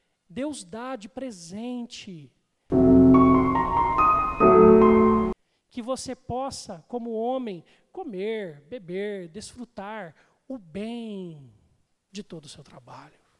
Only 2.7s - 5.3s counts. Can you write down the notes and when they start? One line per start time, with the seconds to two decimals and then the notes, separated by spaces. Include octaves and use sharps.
2.72 F2 C3 F#3
3.14 C#6
3.34 C6
3.55 A#5
3.77 C6
3.98 D#6
4.40 A2 F#3 A3 D#6
4.82 C6